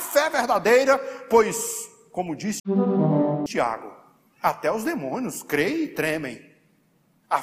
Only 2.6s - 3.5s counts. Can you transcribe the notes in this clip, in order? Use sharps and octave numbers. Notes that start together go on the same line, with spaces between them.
G3
B3
G3
D#3
D3